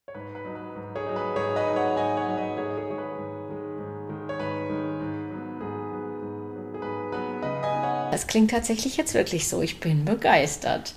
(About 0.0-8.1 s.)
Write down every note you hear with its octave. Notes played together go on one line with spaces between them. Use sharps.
C#5
G#2 B4
B4
F#3 D#4
B4
G#2
G#4 C#5
F#3 D#4
B4
G#2 G#4 C#5
B4 D#5
F#3 D#4
C#5 F#5
G#2 D#5 G#5
C#5 F#5
F#3 D#4
B4 D#5
G#2 G#4 C#5
G#4 C#5
D#3 G#3 C#5
B4
G#2
D#3 G#3
G#2
D#3 G#3
C#5
G#2 B4
D#3 G#3
G#2
F#3 B3
G#2 G#4
F#3 B3
G#2
F#3 B3
G#4
G#2 B4
F#3 B3 B4
C#3 B4 D#5
D#5 G#5
B3 D#4
C#5 F#5